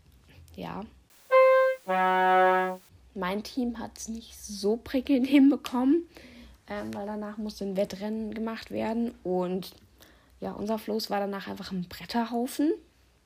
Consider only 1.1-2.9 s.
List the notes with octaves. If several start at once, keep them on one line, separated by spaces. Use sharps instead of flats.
C5
F#3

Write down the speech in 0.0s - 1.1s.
Ja,